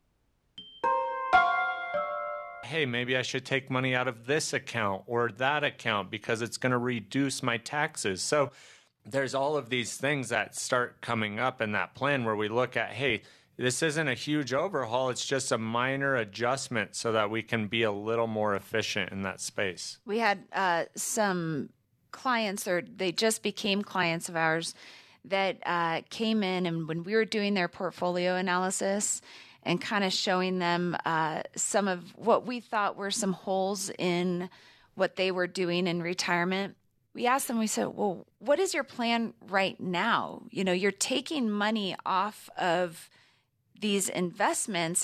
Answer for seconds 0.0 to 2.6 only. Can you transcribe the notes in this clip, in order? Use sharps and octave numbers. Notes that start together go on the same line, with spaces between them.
G7
C5 A#5
F5 F#5 C#6 F6
D5 E6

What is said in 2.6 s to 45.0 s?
hey, maybe I should take money out of this account or that account because it's going to reduce my taxes. So there's all of these things that start coming up in that plan where we look at, hey, this isn't a huge overhaul. It's just a minor adjustment so that we can be a little more efficient in that space. We had uh, some clients, or they just became clients of ours, that uh, came in, and when we were doing their portfolio analysis and kind of showing them uh, some of what we thought were some holes in what they were doing in retirement, we asked them, we said, Well, what is your plan right now? You know, you're taking money off of these investments.